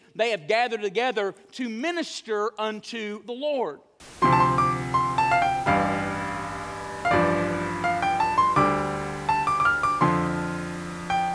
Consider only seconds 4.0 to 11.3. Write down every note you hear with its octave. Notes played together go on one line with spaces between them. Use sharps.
D2 C3 F3 C6
A5
C6
D6
C6
A5
F5
G5
A1 G2 G3 F5
F5
A1 G2 F3 D5
F5
G5
A5
C6
D2 D3 G3 D6
A5
D6
D6
F6
D6
F2 D3 F3 C6
G5